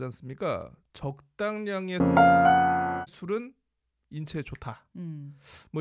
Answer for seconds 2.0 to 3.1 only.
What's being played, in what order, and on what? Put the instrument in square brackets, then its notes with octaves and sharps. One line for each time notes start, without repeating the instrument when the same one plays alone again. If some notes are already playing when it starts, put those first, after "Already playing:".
Already playing: [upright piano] F2 C#3 F3 A#3 C#4
F5
F#5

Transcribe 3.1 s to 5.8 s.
술은 인체에 좋다. 음, 뭐